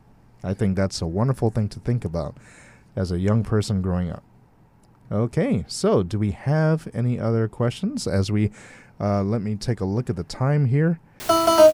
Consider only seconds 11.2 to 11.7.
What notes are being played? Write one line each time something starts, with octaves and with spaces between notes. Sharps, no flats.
E4
E4
D#4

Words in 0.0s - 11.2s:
I think that's a wonderful thing to think about as a young person growing up. Okay, so do we have any other questions? As we uh, let me take a look at the time here,